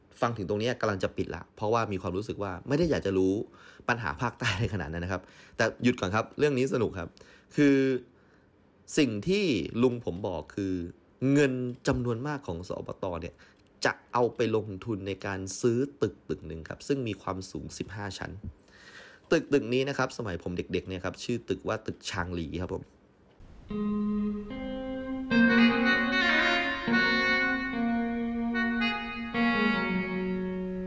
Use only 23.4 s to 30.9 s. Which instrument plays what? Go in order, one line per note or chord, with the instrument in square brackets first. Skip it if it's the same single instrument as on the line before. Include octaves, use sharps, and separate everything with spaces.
[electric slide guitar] G#3
C4
[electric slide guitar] A#3 [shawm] C5
[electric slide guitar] A#3 [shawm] F#4
[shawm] G#4
[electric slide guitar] C4
[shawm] F#4
[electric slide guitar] C#4
[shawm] F#4
F4
D#4
F4
[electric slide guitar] A#3
[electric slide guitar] C4 [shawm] F#4
[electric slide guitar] A#3
[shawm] F#4
G#4
[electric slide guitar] A#3 [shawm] C#4
[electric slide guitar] G#3
F#3
F#3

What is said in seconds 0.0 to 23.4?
ฟังถึงตรงนี้กำลังจะปิดละ เพราะว่ามีความรู้สึกว่าไม่ได้อยากจะรู้ปัญหาภาคใต้ในขนาดนั้นนะครับแต่หยุดก่อนครับ เรื่องนี้สนุกครับคือสิ่งที่ลุงผมบอกคือเงินจำนวนมากของศอ.บต.เนี่ย จะเอาไปลงทุนในการซื้อตึกตึกหนึ่งครับ ซึ่งมีความสูง 15 ชั้น ตึกตึกนี้นะครับ สมัยผมเด็กๆเนี่ยครับชื่อตึกว่าตึกชางหลีครับผม